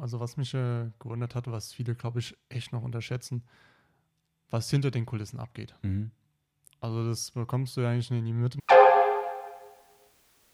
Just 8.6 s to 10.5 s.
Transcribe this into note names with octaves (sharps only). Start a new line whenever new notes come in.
G#4 C5 F5 G5 A5 D6